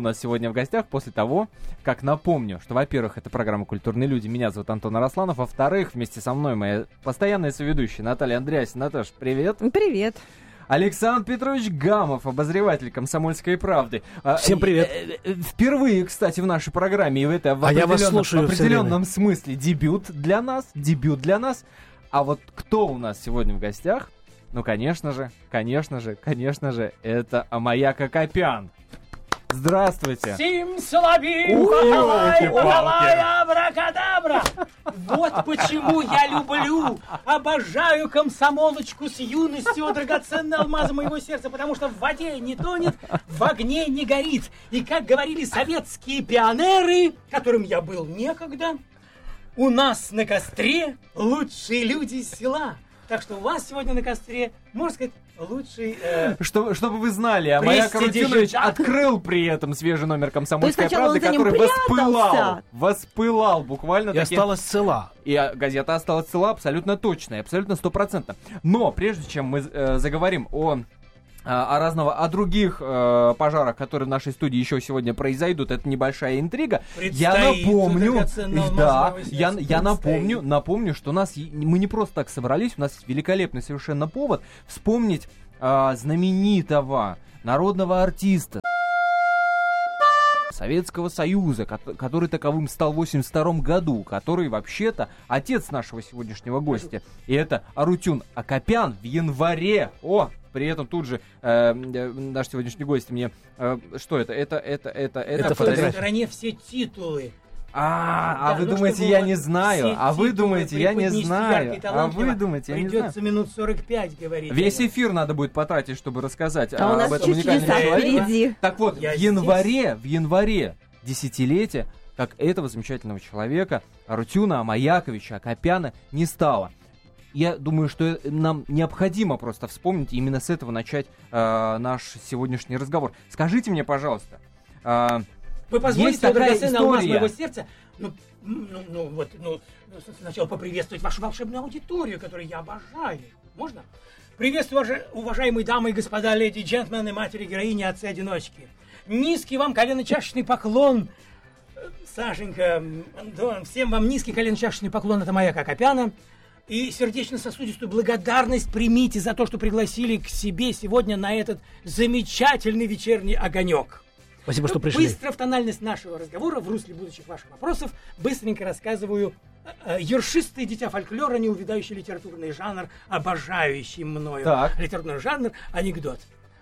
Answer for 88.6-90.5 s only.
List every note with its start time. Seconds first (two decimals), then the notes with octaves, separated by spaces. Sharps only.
88.64 F5
90.00 D5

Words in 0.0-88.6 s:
нас сегодня в гостях после того, как напомню, что, во-первых, это программа «Культурные люди». Меня зовут Антон Арасланов. Во-вторых, вместе со мной моя постоянная соведущая Наталья Андреасин. Наташ, привет. Привет. Александр Петрович Гамов, обозреватель «Комсомольской правды». А, Всем привет. Э, э, впервые, кстати, в нашей программе, и в, это, в а я вас слушаю в определенном смысле дебют для нас, дебют для нас. А вот кто у нас сегодня в гостях? Ну, конечно же, конечно же, конечно же, это Амаяк Акопян. Здравствуйте. Сим соловей, ухалай, ухалай, абракадабра. Вот почему я люблю, обожаю комсомолочку с юностью, драгоценный алмаз моего сердца, потому что в воде не тонет, в огне не горит. И как говорили советские пионеры, которым я был некогда, у нас на костре лучшие люди села. Так что у вас сегодня на костре, можно сказать, лучший... Э, Что, чтобы вы знали, а Маяк Арутинович открыл при этом свежий номер «Комсомольской правды», который воспылал. Воспылал буквально. И таким... осталась цела. И а, газета осталась цела абсолютно точно, абсолютно стопроцентно. Но прежде чем мы э, заговорим о о разного, о других э, пожарах, которые в нашей студии еще сегодня произойдут, это небольшая интрига. я напомню, да, я, я напомню, напомню, что нас мы не просто так собрались, у нас есть великолепный совершенно повод вспомнить э, знаменитого народного артиста